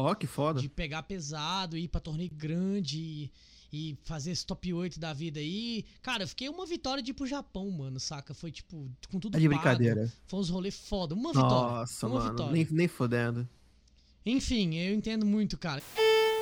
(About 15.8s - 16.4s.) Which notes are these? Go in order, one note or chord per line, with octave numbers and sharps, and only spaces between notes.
A4